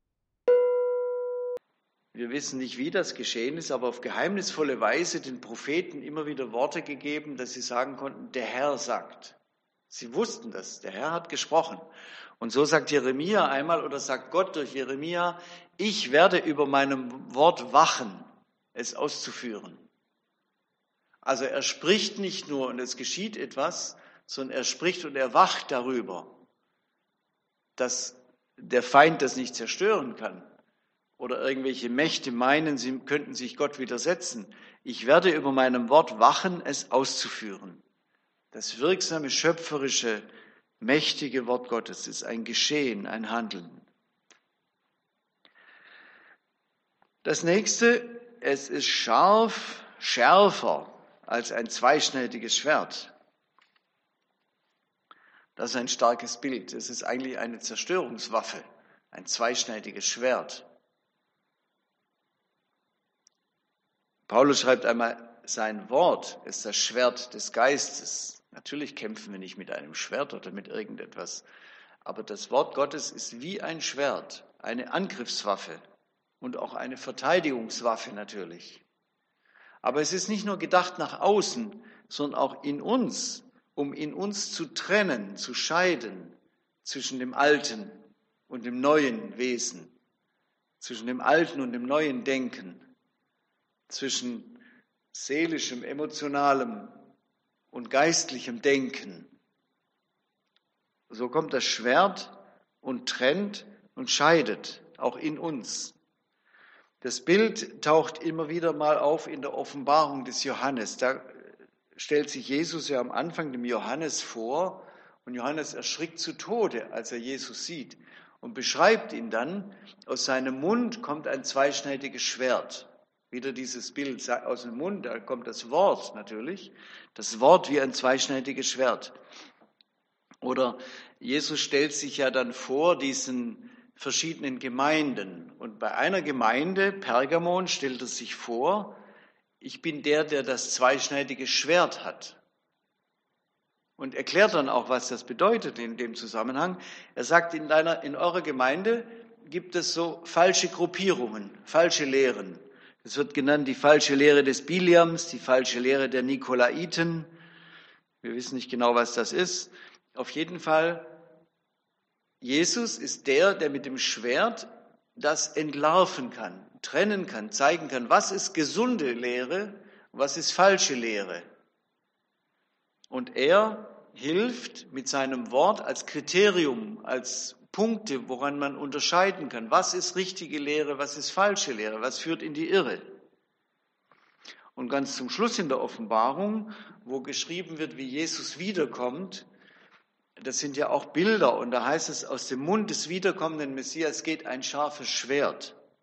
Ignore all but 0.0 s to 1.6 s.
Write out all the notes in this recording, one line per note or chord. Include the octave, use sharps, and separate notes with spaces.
B4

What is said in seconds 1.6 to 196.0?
wir wissen nicht, wie das geschehen ist, aber auf geheimnisvolle Weise den Propheten immer wieder Worte gegeben, dass sie sagen konnten, der Herr sagt. Sie wussten das, der Herr hat gesprochen. Und so sagt Jeremia einmal oder sagt Gott durch Jeremia, ich werde über meinem Wort wachen, es auszuführen. Also er spricht nicht nur und es geschieht etwas, sondern er spricht und er wacht darüber, dass der Feind das nicht zerstören kann oder irgendwelche Mächte meinen, sie könnten sich Gott widersetzen. Ich werde über meinem Wort wachen, es auszuführen. Das wirksame, schöpferische, mächtige Wort Gottes ist ein Geschehen, ein Handeln. Das nächste, es ist scharf, schärfer als ein zweischneidiges Schwert. Das ist ein starkes Bild. Es ist eigentlich eine Zerstörungswaffe, ein zweischneidiges Schwert. Paulus schreibt einmal, sein Wort ist das Schwert des Geistes. Natürlich kämpfen wir nicht mit einem Schwert oder mit irgendetwas, aber das Wort Gottes ist wie ein Schwert, eine Angriffswaffe und auch eine Verteidigungswaffe natürlich. Aber es ist nicht nur gedacht nach außen, sondern auch in uns um in uns zu trennen, zu scheiden zwischen dem alten und dem neuen Wesen, zwischen dem alten und dem neuen Denken, zwischen seelischem, emotionalem und geistlichem Denken. So kommt das Schwert und trennt und scheidet, auch in uns. Das Bild taucht immer wieder mal auf in der Offenbarung des Johannes. Da stellt sich Jesus ja am Anfang dem Johannes vor und Johannes erschrickt zu Tode, als er Jesus sieht und beschreibt ihn dann, aus seinem Mund kommt ein zweischneidiges Schwert. Wieder dieses Bild, aus dem Mund, da kommt das Wort natürlich, das Wort wie ein zweischneidiges Schwert. Oder Jesus stellt sich ja dann vor diesen verschiedenen Gemeinden. Und bei einer Gemeinde, Pergamon, stellt er sich vor, ich bin der, der das zweischneidige Schwert hat. Und erklärt dann auch, was das bedeutet in dem Zusammenhang. Er sagt, in, deiner, in eurer Gemeinde gibt es so falsche Gruppierungen, falsche Lehren. Es wird genannt die falsche Lehre des Biliams, die falsche Lehre der Nikolaiten. Wir wissen nicht genau, was das ist. Auf jeden Fall, Jesus ist der, der mit dem Schwert das entlarven kann, trennen kann, zeigen kann, was ist gesunde Lehre, was ist falsche Lehre. Und er hilft mit seinem Wort als Kriterium, als Punkte, woran man unterscheiden kann, was ist richtige Lehre, was ist falsche Lehre, was führt in die Irre. Und ganz zum Schluss in der Offenbarung, wo geschrieben wird, wie Jesus wiederkommt, das sind ja auch Bilder und da heißt es, aus dem Mund des wiederkommenden Messias geht ein scharfes Schwert,